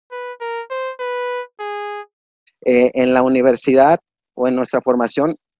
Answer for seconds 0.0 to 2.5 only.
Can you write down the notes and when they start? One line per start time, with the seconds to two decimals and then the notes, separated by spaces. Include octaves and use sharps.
0.12 B4
0.41 A#4
0.71 C5
1.00 B4
1.60 G#4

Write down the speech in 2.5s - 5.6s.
eh, en la universidad o en nuestra formación